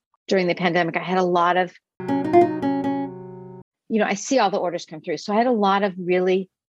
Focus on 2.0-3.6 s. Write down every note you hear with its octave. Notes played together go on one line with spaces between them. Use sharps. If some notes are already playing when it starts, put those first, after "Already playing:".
Already playing: C3 F#3
C#4
D#4
F4
D#4
C#4
C#4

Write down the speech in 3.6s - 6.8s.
you know, I see all the orders come through. So I had a lot of really